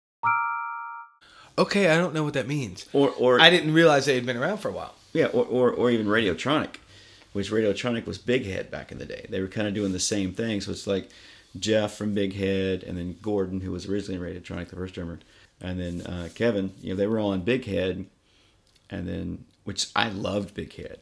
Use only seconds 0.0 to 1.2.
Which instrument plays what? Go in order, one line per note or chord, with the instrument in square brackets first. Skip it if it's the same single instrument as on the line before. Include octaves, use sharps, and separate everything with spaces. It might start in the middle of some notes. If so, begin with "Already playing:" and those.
[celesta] A#5 D6 E6 F6 D7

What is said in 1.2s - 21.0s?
Okay, I don't know what that means. Or or I didn't realize they had been around for a while. yeah, or, or or even Radiotronic, which Radiotronic was Big Head back in the day. They were kind of doing the same thing. So it's like Jeff from Big Head, and then Gordon, who was originally in Radiotronic, the first drummer, and then uh, Kevin. You know, they were all in Big Head, and then which I loved Big Head.